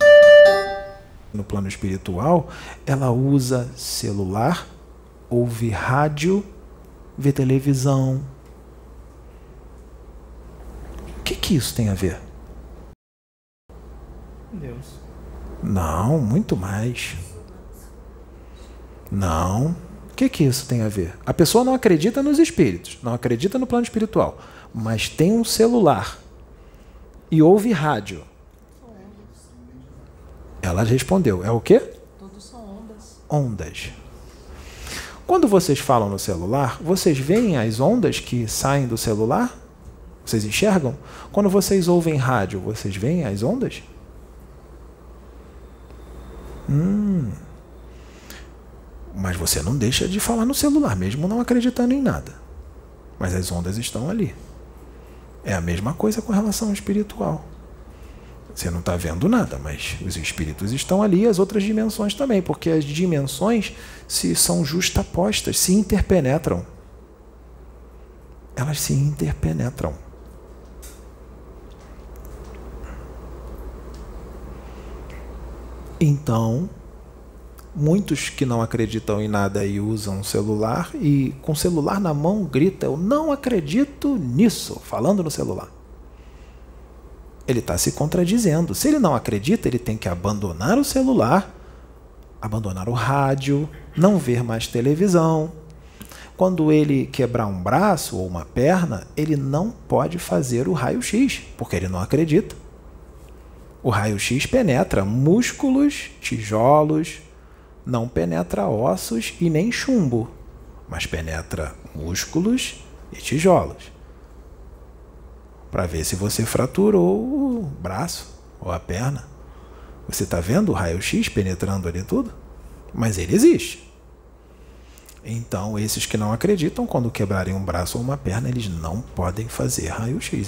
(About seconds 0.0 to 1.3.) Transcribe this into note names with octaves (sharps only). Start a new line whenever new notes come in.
D5
D5
G4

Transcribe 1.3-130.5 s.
no plano espiritual, ela usa celular, ouve rádio, vê televisão. O que, que isso tem a ver? Deus. Não, muito mais. Não. O que, que isso tem a ver? A pessoa não acredita nos espíritos, não acredita no plano espiritual, mas tem um celular e ouve rádio. Ela respondeu: é o quê? Todos são ondas. Ondas. Quando vocês falam no celular, vocês veem as ondas que saem do celular? Vocês enxergam? Quando vocês ouvem rádio, vocês veem as ondas? Hum. Mas você não deixa de falar no celular, mesmo não acreditando em nada. Mas as ondas estão ali. É a mesma coisa com relação ao espiritual. Você não está vendo nada, mas os espíritos estão ali e as outras dimensões também, porque as dimensões se são justapostas, se interpenetram. Elas se interpenetram. Então, muitos que não acreditam em nada e usam celular e com o celular na mão grita: Eu não acredito nisso, falando no celular. Ele está se contradizendo. Se ele não acredita, ele tem que abandonar o celular, abandonar o rádio, não ver mais televisão. Quando ele quebrar um braço ou uma perna, ele não pode fazer o raio-x, porque ele não acredita. O raio-x penetra músculos, tijolos, não penetra ossos e nem chumbo, mas penetra músculos e tijolos. Para ver se você fraturou o braço ou a perna. Você está vendo o raio-x penetrando ali tudo? Mas ele existe. Então, esses que não acreditam, quando quebrarem um braço ou uma perna, eles não podem fazer raio-x.